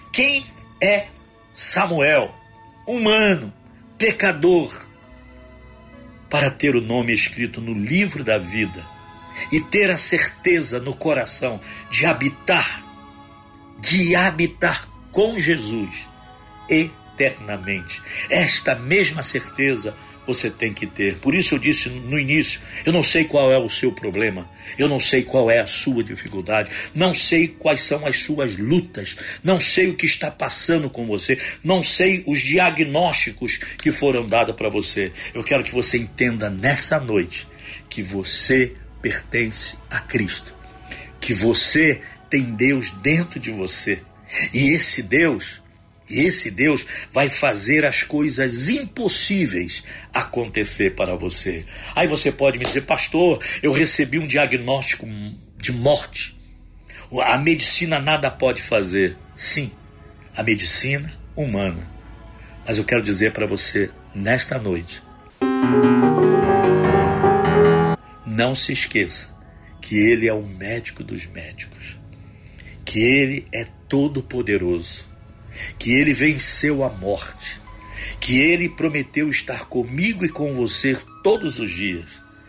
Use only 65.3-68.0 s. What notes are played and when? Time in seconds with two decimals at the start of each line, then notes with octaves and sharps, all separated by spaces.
65.41 C4 G4
65.62 B2
65.72 G#4
65.83 B2
66.02 D#3 G4
66.18 G#3 F#4
66.33 G4
66.42 G#1
66.49 G4
66.63 D#3 F#4
66.84 F1
66.93 G4
67.04 F1
67.23 G#3 G4
67.45 E2
67.55 G#4
67.65 E2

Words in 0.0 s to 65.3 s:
Quem é Samuel, humano, pecador, para ter o nome escrito no livro da vida e ter a certeza no coração de habitar, de habitar com Jesus eternamente. Esta mesma certeza você tem que ter. Por isso eu disse no início: eu não sei qual é o seu problema, eu não sei qual é a sua dificuldade, não sei quais são as suas lutas, não sei o que está passando com você, não sei os diagnósticos que foram dados para você. Eu quero que você entenda nessa noite que você pertence a Cristo, que você tem Deus dentro de você. E esse Deus e esse Deus vai fazer as coisas impossíveis acontecer para você. Aí você pode me dizer, pastor, eu recebi um diagnóstico de morte. A medicina nada pode fazer. Sim, a medicina humana. Mas eu quero dizer para você, nesta noite,